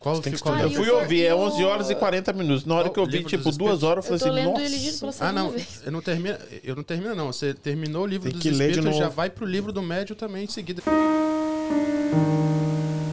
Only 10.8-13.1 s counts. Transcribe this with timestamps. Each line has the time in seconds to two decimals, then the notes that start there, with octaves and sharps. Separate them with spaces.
10.87 D#4
11.70 D4
12.12 D#3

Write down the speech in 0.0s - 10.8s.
Qual Tem que estudar. Eu fui ouvir, é o- 11 horas e 40 minutos. Na hora Qual que eu vi, tipo, duas horas, eu Eu tô falei assim, lendo nossa. ele lido pela Ah, não. Eu não termino. Eu não termino, não. Você terminou o livro Tem dos que ler de espíritos, já vai pro livro do médio também em seguida.